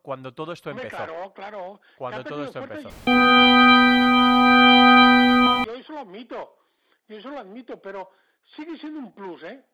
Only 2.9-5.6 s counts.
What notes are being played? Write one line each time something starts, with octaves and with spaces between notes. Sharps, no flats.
B3 G5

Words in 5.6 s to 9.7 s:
Yo eso lo admito. Yo eso lo admito, pero sigue siendo un plus, ¿eh?